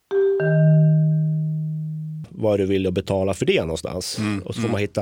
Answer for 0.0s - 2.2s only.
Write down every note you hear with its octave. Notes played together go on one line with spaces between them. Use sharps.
G4
D#3